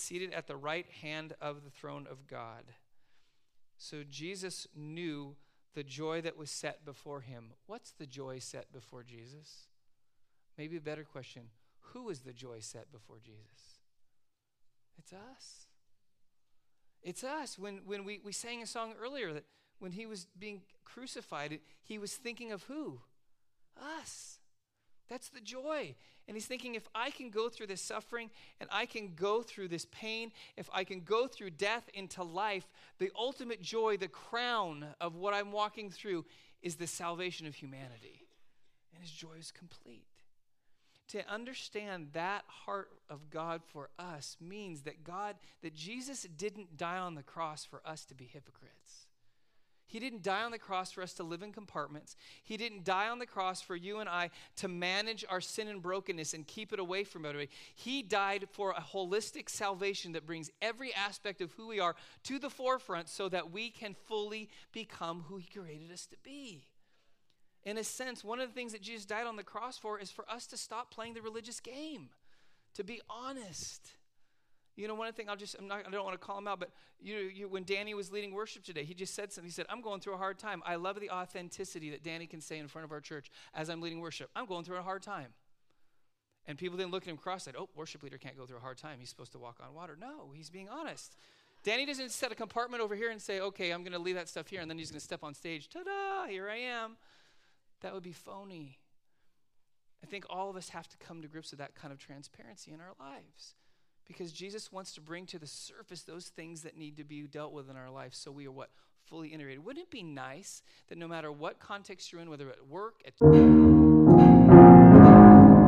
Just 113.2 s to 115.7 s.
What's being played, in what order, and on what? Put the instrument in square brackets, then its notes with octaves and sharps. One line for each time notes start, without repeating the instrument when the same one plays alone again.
[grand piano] D#2 D#3 A#3
D#2 D#3 A#3
C2 A#2 F3
C2 A#2 F3
G#1 G#2 G#3
G#1 G#2 G#3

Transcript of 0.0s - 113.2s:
seated at the right hand of the throne of God. So Jesus knew the joy that was set before him. What's the joy set before Jesus? Maybe a better question who is the joy set before Jesus? It's us. It's us. When, when we, we sang a song earlier that when he was being crucified, he was thinking of who? Us. That's the joy. And he's thinking if I can go through this suffering and I can go through this pain, if I can go through death into life, the ultimate joy, the crown of what I'm walking through is the salvation of humanity. And his joy is complete to understand that heart of God for us means that God, that Jesus didn't die on the cross for us to be hypocrites. He didn't die on the cross for us to live in compartments. He didn't die on the cross for you and I to manage our sin and brokenness and keep it away from everybody. He died for a holistic salvation that brings every aspect of who we are to the forefront so that we can fully become who He created us to be in a sense, one of the things that Jesus died on the cross for is for us to stop playing the religious game, to be honest. You know, one thing I'll just, I'm not, I don't want to call him out, but you, you, when Danny was leading worship today, he just said something. He said, I'm going through a hard time. I love the authenticity that Danny can say in front of our church as I'm leading worship. I'm going through a hard time. And people didn't look at him cross said, Oh, worship leader can't go through a hard time. He's supposed to walk on water. No, he's being honest. Danny doesn't set a compartment over here and say, Okay, I'm going to leave that stuff here, and then he's going to step on stage. Ta da, here I am. That would be phony. I think all of us have to come to grips with that kind of transparency in our lives because Jesus wants to bring to the surface those things that need to be dealt with in our life so we are what? Fully integrated. Wouldn't it be nice that no matter what context you're in, whether at work, at